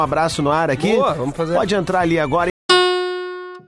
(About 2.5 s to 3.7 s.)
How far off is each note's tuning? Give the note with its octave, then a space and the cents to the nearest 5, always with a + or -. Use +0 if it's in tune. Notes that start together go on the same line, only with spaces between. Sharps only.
F#4 -35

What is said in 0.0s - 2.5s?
abraço no ar aqui. Boa, vamos fazer. Pode entrar ali agora